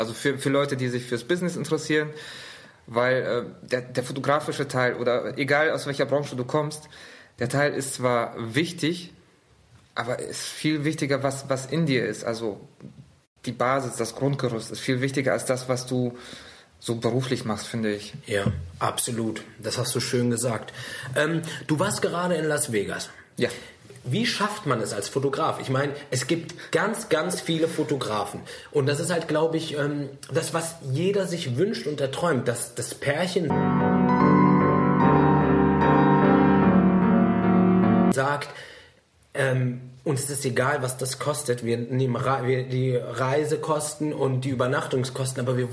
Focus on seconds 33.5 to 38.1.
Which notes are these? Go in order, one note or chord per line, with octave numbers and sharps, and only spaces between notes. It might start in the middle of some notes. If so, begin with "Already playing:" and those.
Already playing: G2 D3 F#3 B3 A#5
G2 D3 F#3 B3
B5
G2 D3 F#3 B3 C6
G2 D3 F#3 B3
D#2 D3 G3 C4 A#5
D#2 D3 G3 C4
D#2 D3 G3 C4 A#5
D#2 D3 G3 C4
A2 F#3 A#3
A2 F#3 A#3
A2 F#3 A#3
A2 F#3 A#3